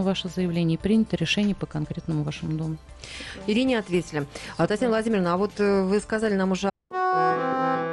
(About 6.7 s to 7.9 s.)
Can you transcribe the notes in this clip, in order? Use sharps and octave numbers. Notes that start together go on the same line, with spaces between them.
F#4
E3
C4
E3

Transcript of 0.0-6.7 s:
ваше заявление и принято решение по конкретному вашему дому. Ирине ответили. А, Татьяна Владимировна, а вот э, вы сказали нам уже